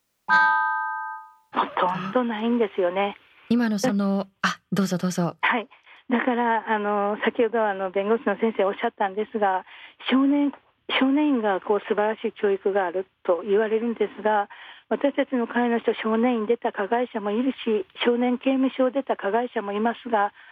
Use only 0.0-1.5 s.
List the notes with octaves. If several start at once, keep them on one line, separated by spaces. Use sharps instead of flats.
A5 B5 D#6 G6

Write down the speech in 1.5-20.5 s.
ほとんどないんですよね。今のそのあどうぞどうぞ。はい。だからあの先ほどあの弁護士の先生おっしゃったんですが少年少年院がこう素晴らしい教育があると言われるんですが私たちの会の人少年院出た加害者もいるし少年刑務所を出た加害者もいますが